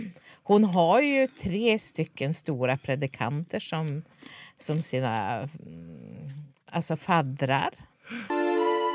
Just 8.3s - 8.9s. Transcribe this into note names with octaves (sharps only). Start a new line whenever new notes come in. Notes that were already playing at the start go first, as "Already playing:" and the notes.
Already playing: D4 F4 A4 A5
B5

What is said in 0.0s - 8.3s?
Hon har ju tre stycken stora predikanter som, som sina mm, alltså faddrar.